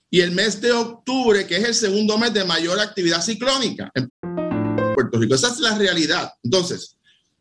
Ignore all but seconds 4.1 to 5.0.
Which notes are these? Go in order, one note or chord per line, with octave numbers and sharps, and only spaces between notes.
F3
D#4
A2 D4
D4
C5